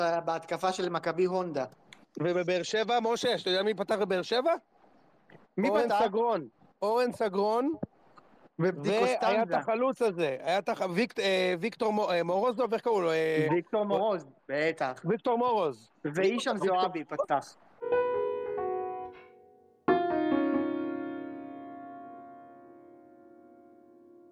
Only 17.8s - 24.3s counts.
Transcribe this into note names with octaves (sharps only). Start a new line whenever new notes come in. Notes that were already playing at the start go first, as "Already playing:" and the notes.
Already playing: G#4 A#4 B4
B4
G#4
G#4
F#4
F4
D#4
C#4
C#4